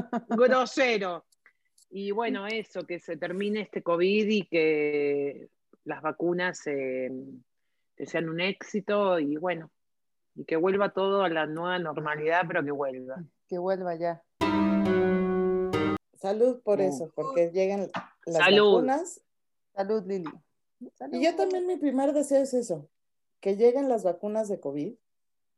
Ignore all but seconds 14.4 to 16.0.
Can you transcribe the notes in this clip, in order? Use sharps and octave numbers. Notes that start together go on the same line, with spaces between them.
G3 D#4 E4
F#3
D#3 G3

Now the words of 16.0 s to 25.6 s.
Salud por eso, porque llegan las vacunas. Salud, Lili. Y yo también mi primer deseo es eso, que lleguen las vacunas de COVID,